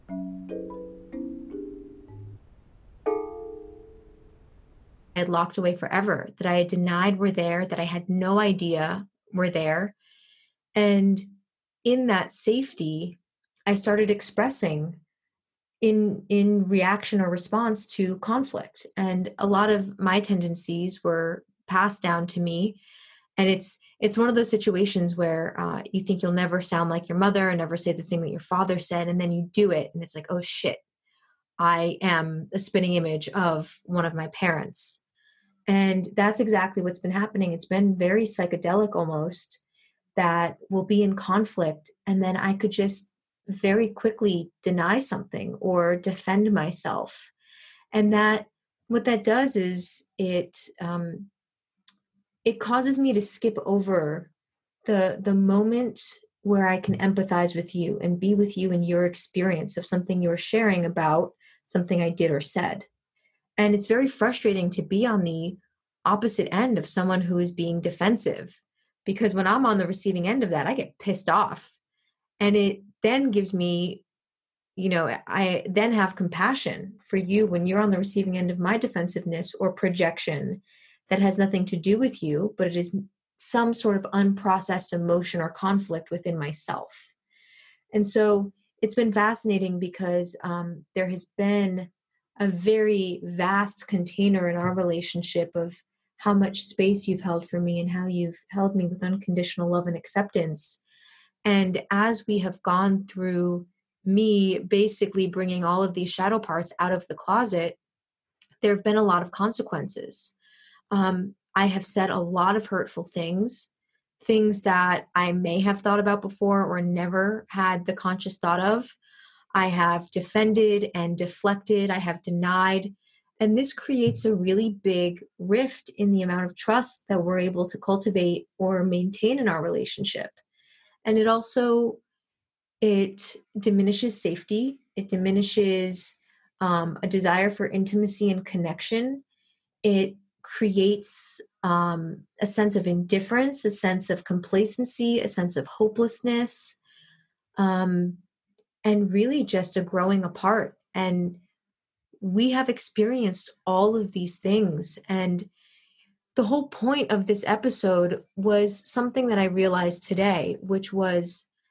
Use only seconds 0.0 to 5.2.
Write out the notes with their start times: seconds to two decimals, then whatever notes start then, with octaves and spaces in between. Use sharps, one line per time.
0.09 F#3 C#4 E5
0.49 E4 G#4 A4 B4 C5 D#5
0.70 B4 B5
1.12 B3 C#4 D#4 E4 C5
1.50 D4 G4 G#4
2.08 G#2
3.06 D#4 F4 G#4 A4 F5 G5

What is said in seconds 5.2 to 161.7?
had locked away forever, that I had denied were there, that I had no idea were there. And in that safety, I started expressing in in reaction or response to conflict. And a lot of my tendencies were passed down to me. And it's it's one of those situations where uh, you think you'll never sound like your mother and never say the thing that your father said and then you do it and it's like oh shit i am a spinning image of one of my parents. And that's exactly what's been happening. It's been very psychedelic almost that will be in conflict and then i could just very quickly deny something or defend myself. And that what that does is it um, it causes me to skip over the the moment where I can empathize with you and be with you in your experience of something you're sharing about something I did or said. And it's very frustrating to be on the opposite end of someone who is being defensive because when I'm on the receiving end of that, I get pissed off. And it then gives me, you know, I then have compassion for you when you're on the receiving end of my defensiveness or projection that has nothing to do with you, but it is some sort of unprocessed emotion or conflict within myself. And so it's been fascinating because um, there has been a very vast container in our relationship of how much space you've held for me and how you've held me with unconditional love and acceptance. And as we have gone through me basically bringing all of these shadow parts out of the closet, there have been a lot of consequences. Um, I have said a lot of hurtful things, things that I may have thought about before or never had the conscious thought of. I have defended and deflected, I have denied. And this creates a really big rift in the amount of trust that we're able to cultivate or maintain in our relationship. And it also it diminishes safety, it diminishes um, a desire for intimacy and connection. It creates um, a sense of indifference, a sense of complacency, a sense of hopelessness, um, and really just a growing apart. And we have experienced all of these things. And the whole point of this episode was something that I realized today, which was